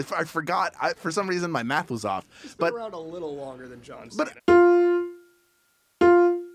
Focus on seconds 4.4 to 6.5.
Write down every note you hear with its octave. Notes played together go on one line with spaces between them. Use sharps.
F4
F4